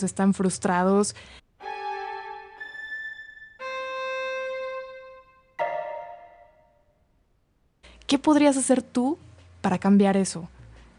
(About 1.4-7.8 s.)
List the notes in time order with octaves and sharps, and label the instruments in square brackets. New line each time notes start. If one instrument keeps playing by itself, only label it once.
[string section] G4 A4 G#5
A6
[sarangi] C5
[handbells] D5 D#5 F5 A#5 B6